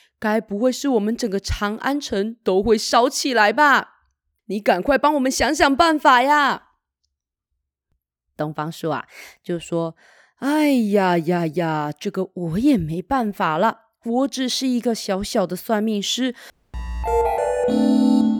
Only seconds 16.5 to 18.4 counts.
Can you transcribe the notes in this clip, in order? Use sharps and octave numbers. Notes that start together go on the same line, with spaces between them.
A#1
A#4 F5 A5
E5 G5 G#5
B4 D5
A3 C4 D4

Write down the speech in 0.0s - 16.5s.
该不会是我们整个长安城都会烧起来吧？你赶快帮我们想想办法呀！东方朔啊，就说：“哎呀呀呀，这个我也没办法了，我只是一个小小的算命师，